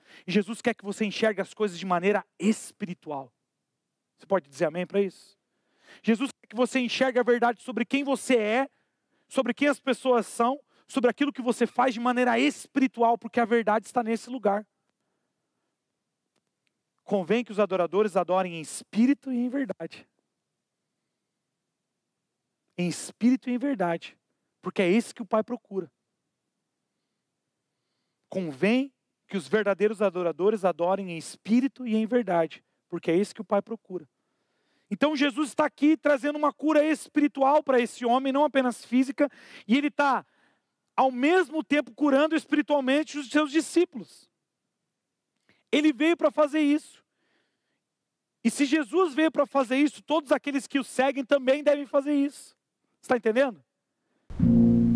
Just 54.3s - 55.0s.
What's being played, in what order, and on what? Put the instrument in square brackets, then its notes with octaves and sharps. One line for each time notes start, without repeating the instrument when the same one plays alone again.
[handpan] A#2 F3 A#3 C4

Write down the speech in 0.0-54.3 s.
E Jesus quer que você enxergue as coisas de maneira espiritual. Você pode dizer amém para isso? Jesus quer que você enxergue a verdade sobre quem você é, sobre quem as pessoas são, sobre aquilo que você faz de maneira espiritual, porque a verdade está nesse lugar. Convém que os adoradores adorem em espírito e em verdade. Em espírito e em verdade, porque é esse que o Pai procura. Convém que os verdadeiros adoradores adorem em espírito e em verdade, porque é esse que o Pai procura. Então Jesus está aqui trazendo uma cura espiritual para esse homem, não apenas física, e ele está ao mesmo tempo curando espiritualmente os seus discípulos. Ele veio para fazer isso. E se Jesus veio para fazer isso, todos aqueles que o seguem também devem fazer isso. Está entendendo?